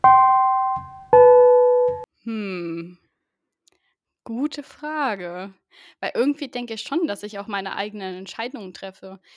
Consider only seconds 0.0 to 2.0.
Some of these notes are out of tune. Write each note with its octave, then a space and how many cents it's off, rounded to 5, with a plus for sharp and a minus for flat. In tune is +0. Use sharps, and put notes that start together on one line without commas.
G5 -25 C6 +0
B4 +0 A5 -25